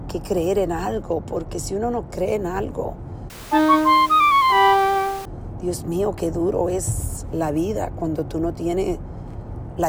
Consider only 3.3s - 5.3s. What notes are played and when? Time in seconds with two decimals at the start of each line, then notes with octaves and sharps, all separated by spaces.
3.52 D#4 A5
3.69 C#6
3.85 C6
4.10 D#6
4.20 D6
4.31 C#6
4.42 C6
4.52 G4 B5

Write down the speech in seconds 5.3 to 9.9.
Dios mío, qué duro es la vida cuando tú no tienes la